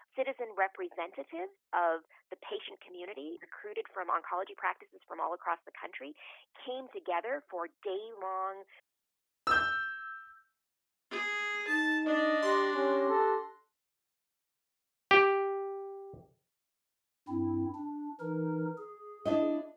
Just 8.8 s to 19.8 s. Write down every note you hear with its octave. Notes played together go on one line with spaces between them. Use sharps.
E6 G6
G#4
D#4 A5
D4 D#5
G4 C6 F#6 A#6
C#4 G4
A4
G4
G2 C4 E4
D4
E3 D#4 A#4
G#4
D4 E4 D#5